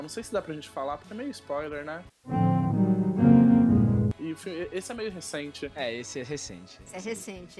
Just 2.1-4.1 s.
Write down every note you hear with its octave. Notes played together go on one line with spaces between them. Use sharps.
A1 F2 A2 D3 F3 C4
D#3 F#3 G3
F2 G#2 C#3 F#3 A#3 C4
A#1 E2 G2 A#2 D3 G#3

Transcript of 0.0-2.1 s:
Não sei se dá pra gente falar, porque é meio spoiler, né?